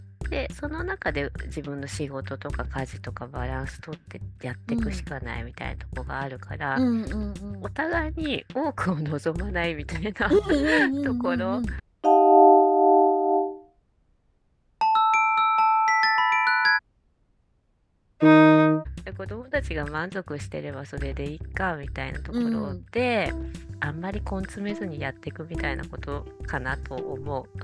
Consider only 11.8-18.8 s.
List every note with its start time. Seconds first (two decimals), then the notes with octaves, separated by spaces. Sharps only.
12.04 D#4 G4 D#5 F5 F#5 A5
14.81 A5
14.95 E6
15.14 D7
15.38 E6
15.58 A5
15.88 B6
16.03 A6
16.18 B5
16.32 D7
16.47 F#6
16.65 G#6
18.22 D#3 D#4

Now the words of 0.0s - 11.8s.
でその中で自分の仕事とか家事とかバランス取ってやっていくしかないみたいなとこがあるから、うんうんうん。お互いに多くを望まないみたいな、ところ。